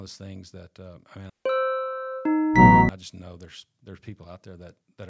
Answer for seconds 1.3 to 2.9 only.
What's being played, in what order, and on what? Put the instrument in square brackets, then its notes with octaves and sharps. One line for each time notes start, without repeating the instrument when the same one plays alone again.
[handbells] C5 E6
D#4
[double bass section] A1 B2 F#3 [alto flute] A#5 [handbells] B6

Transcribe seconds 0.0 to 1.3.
those things that uh, I mean,